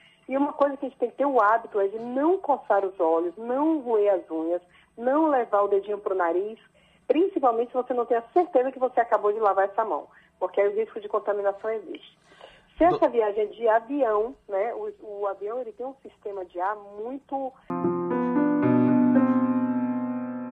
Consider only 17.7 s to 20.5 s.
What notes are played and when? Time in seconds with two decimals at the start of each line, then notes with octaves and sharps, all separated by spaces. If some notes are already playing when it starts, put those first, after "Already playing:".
Already playing: F3 C4 F4
17.84 F3
18.10 B3
18.36 D4
18.62 B2
18.88 B2
19.15 C4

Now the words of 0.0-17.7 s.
E uma coisa que a gente tem que ter o hábito é de não coçar os olhos, não roer as unhas, não levar o dedinho para o nariz, principalmente se você não tem a certeza que você acabou de lavar essa mão, porque aí o risco de contaminação existe. Se essa viagem é de avião, né, o, o avião ele tem um sistema de ar muito,